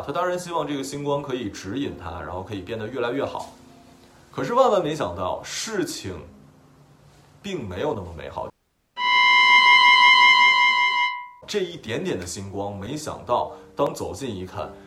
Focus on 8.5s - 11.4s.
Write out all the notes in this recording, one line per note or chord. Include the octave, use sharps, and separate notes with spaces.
B5 C6